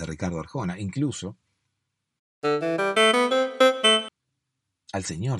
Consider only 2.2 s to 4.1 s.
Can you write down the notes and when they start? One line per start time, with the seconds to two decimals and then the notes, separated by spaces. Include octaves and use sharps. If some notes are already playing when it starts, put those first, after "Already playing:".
2.44 D3
2.62 E3
2.78 G3
2.96 A3
3.13 B3
3.31 C4
3.61 C4
3.84 A3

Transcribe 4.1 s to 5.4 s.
al señor